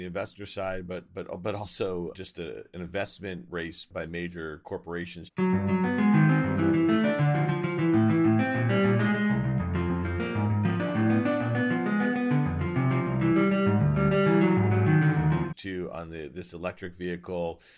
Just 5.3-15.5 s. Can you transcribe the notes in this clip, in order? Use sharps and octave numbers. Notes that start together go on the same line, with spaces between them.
F#3
G2
F#3
B3
G#3
D#3
C4
G2
E3
E3
A3
D4
D3
F3
F3
F3
E3
A2
E3
A2
C4
A#2
G3
A#2
G#3
G#3
C2
C2
F2
F3
F2
F3
A#3
G#2
G#2
F3
D4
A2
B3
D4
A#2
B3
F3
G#3
B3
B3
D3
F2
F3
C3
F3
C2
E3
G3
G3
G#2
D2
G3
G3
E3
F#3
G#2
F#3
D#3
D3
D#2
F3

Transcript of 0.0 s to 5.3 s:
the investor side, but, but, but also just a, an investment race by major corporations